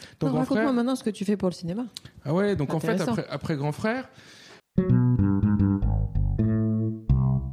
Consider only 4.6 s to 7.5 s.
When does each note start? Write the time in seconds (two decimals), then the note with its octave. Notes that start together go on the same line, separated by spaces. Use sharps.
4.78 F#3
4.89 B2
5.19 G2
5.43 G#2
5.59 G2
5.82 G#1
6.15 G1
6.39 A2
7.09 C2